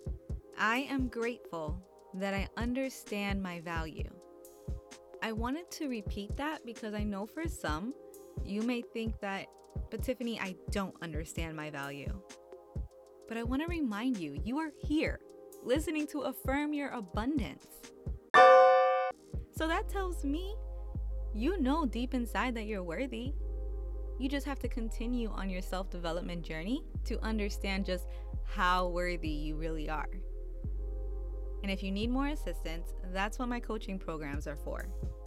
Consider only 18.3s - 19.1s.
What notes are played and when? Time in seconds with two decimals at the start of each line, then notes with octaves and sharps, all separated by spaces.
18.34 C5 F#5 D6 A6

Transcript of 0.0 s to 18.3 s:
I am grateful that I understand my value. I wanted to repeat that because I know for some, you may think that, but Tiffany, I don't understand my value. But I want to remind you, you are here listening to affirm your abundance.